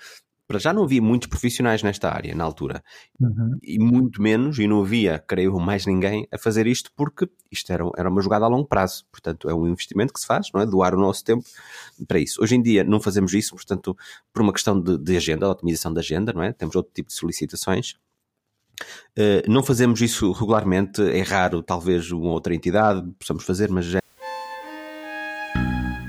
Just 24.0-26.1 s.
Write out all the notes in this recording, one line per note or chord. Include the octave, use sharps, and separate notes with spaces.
C5 A5
D#4
G#5
B1